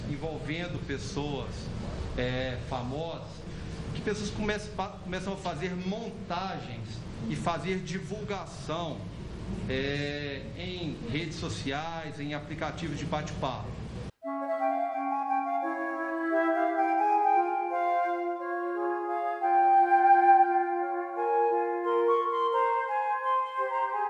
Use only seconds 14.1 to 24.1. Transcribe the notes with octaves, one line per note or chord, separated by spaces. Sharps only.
C#4 E5
C#5
E5
C#4 G5
F5
C#4 G5
G#5
C#4 G5
F5
E4 C#5
E4
G4 E5
F5
E4
G5
G#4 G#5
G5
F4
C5 F5
F4
F4 C#5
G#4
C#5 F5
F4 G5
F4
F4
F4
C#5
A#4 G#5
F4
A#4 C6
C#6
A#4
C6
C5 A#5
C5 G#5
C5 C6
C6
G4
A#5
G#4 G#5